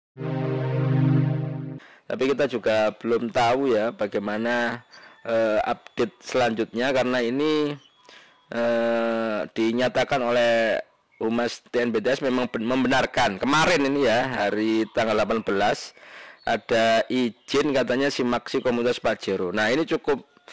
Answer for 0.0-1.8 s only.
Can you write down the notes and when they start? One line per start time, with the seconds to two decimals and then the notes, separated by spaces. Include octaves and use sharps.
0.15 C3 D#3